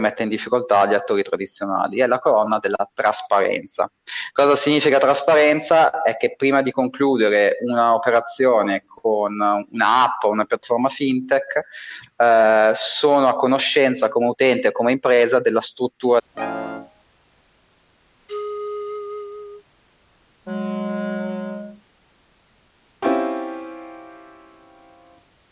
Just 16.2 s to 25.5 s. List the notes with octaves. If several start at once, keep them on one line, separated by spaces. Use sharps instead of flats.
A2 F3 C#4 D#5 F5 G5 G#5
G#4
F#3 G#3
C4 C#4 E4 F4 G4